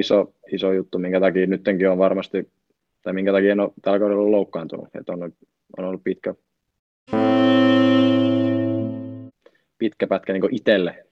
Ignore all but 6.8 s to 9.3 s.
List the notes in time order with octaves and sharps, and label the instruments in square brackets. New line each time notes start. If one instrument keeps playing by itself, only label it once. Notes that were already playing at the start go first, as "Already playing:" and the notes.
[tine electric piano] A2 [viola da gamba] C4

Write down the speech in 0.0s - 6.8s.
iso, iso juttu, minkä takia nyttenkin on varmasti, tai minkä takia en ole tällä kaudella loukkaantunut, että on, on ollut pitkä,